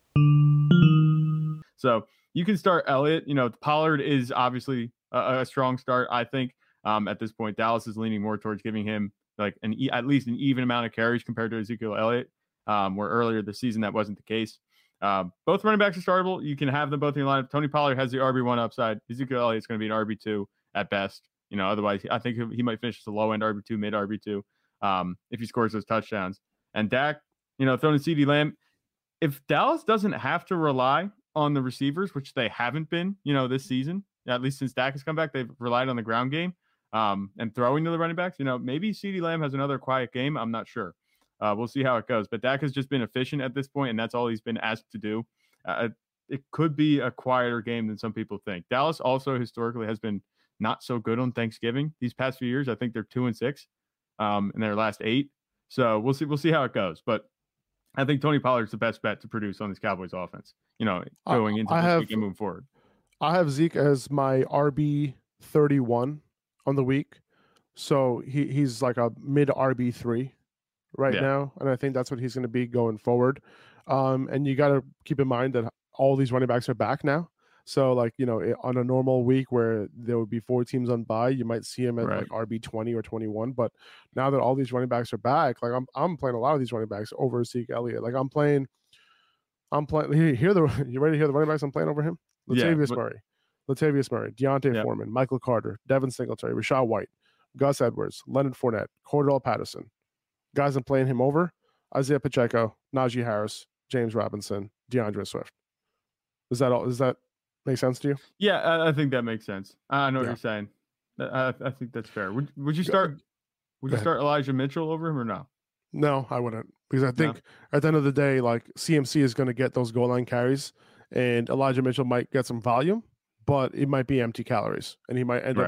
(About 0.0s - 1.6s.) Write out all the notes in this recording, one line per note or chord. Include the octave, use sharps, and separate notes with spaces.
D3
F3
D#3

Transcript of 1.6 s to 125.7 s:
So you can start Elliott. You know, Pollard is obviously a, a strong start. I think um, at this point, Dallas is leaning more towards giving him like an at least an even amount of carries compared to Ezekiel Elliott. Um, where earlier this season that wasn't the case. Um, both running backs are startable. You can have them both in your lineup. Tony Pollard has the RB one upside. Ezekiel Elliott's going to be an RB two at best. You know, otherwise, I think he might finish as a low end RB two, mid RB two, um, if he scores those touchdowns. And Dak, you know, throwing CeeDee Lamb. If Dallas doesn't have to rely on the receivers, which they haven't been, you know, this season, at least since Dak has come back, they've relied on the ground game um, and throwing to the running backs. You know, maybe CeeDee Lamb has another quiet game. I'm not sure. Uh, we'll see how it goes. But Dak has just been efficient at this point, and that's all he's been asked to do. Uh, it could be a quieter game than some people think. Dallas also historically has been not so good on Thanksgiving these past few years. I think they're two and six um, in their last eight. So we'll see. We'll see how it goes. But I think Tony Pollard's the best bet to produce on this Cowboys offense. You know, going into I this have, week and moving forward. I have Zeke as my RB thirty one on the week, so he he's like a mid RB three right yeah. now, and I think that's what he's going to be going forward. Um, and you got to keep in mind that all these running backs are back now. So, like you know, on a normal week where there would be four teams on bye, you might see him at right. like RB twenty or twenty one. But now that all these running backs are back, like I'm I'm playing a lot of these running backs over Zeke Elliott. Like I'm playing, I'm playing. Hear the you ready to hear the running backs I'm playing over him? Latavius yeah, Murray, Latavius Murray, D'Onta yep. Foreman, Michael Carter, Devin Singletary, Rachaad White, Gus Edwards, Leonard Fournette, Cordarrelle Patterson. Guys I'm playing him over: Isaiah Pacheco, Najee Harris, James Robinson, D'Andre Swift. Is that all? Is that Make sense to you? Yeah, I, I think that makes sense. I know what you're saying. I, I, think that's fair. Would Would you start? Would you start Elijah Mitchell over him or no? No, I wouldn't because I think no. at the end of the day, like CMC is going to get those goal line carries, and Elijah Mitchell might get some volume, but it might be empty calories, and he might end right.